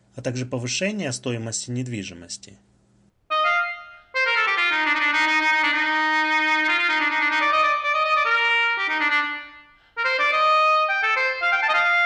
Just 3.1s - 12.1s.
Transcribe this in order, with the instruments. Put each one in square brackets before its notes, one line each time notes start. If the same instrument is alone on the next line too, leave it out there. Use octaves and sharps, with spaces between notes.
[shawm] D#5
F5
C5
A#4
A4
G4
F4
D#4
D4
D#4
D4
D#4
D#4
D#4
D#4
D4
D#4
D#4
F4
F4
D#4
D4
D#4
D4
D#4
D5
D#5
D5
D5
D#5
D#5
D5
A#4
G4
D#4
D4
D4
A#4
C5
D5
D#5
G5
A4
C5
F5
G5
A5
D#5
F5